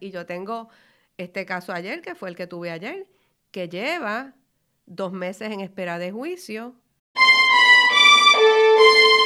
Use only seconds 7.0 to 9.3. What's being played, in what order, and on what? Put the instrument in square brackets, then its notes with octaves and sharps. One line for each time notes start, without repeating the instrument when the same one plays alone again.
[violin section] C6
B5
D6
A4
C6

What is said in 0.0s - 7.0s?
Y yo tengo este caso ayer, que fue el que tuve ayer, que lleva dos meses en espera de juicio.